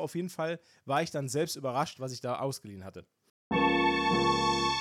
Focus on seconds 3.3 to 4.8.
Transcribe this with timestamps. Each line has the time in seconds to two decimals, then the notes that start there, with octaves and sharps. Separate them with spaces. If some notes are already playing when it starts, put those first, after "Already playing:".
3.51 C#2 C#3 F3 A#3 A5 C#6
4.09 C#2 C#3 F3 A#3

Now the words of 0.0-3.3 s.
Auf jeden Fall war ich dann selbst überrascht, was ich da ausgeliehen hatte.